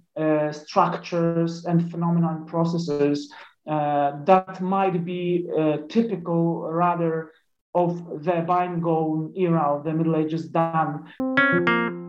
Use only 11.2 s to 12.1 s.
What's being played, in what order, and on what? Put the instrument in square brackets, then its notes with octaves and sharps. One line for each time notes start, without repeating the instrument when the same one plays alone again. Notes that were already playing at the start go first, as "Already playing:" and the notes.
Already playing: [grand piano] C4
[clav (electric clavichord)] C#4
[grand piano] F3
[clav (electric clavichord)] A#3